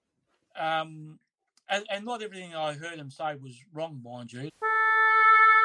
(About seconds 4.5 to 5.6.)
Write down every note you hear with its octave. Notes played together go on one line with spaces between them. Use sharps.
A4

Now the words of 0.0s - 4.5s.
um, and, and, not everything I heard him say was wrong, mind you.